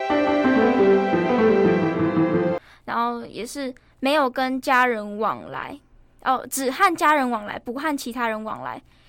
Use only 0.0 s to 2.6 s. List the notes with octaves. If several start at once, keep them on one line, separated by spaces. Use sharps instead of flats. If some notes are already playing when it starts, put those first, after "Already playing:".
Already playing: G4 C5 E5 G5
D4
D4
C4
A3
B3
G3
F3
B3
A3
G3
F3
E3
E3 C4 F4 A4 C5
E3
F3